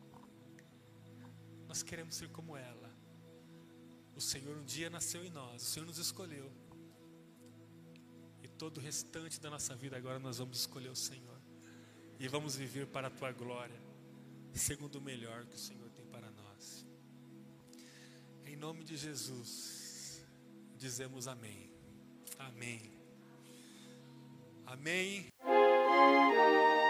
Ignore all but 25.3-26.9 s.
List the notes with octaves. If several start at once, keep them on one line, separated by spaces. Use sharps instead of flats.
C4 F4 G#4
C#4 F4 G#4 C6
A#3 D#4 G4 A#5